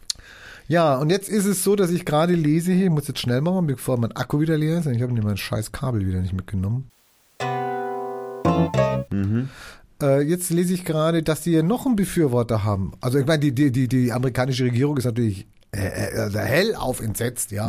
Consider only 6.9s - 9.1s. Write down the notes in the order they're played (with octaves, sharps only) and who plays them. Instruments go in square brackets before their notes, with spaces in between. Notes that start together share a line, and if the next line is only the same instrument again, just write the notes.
[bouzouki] C3 B3 B4
[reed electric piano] F2 E3 C#4 [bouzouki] F4 A4
[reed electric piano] C2 C#5 [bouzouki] A3 D#5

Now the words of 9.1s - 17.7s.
Mhm. Äh, jetzt lese ich gerade, dass die ja noch einen Befürworter haben. Also ich meine, die, die, die, die amerikanische Regierung ist natürlich also hellauf entsetzt, ja.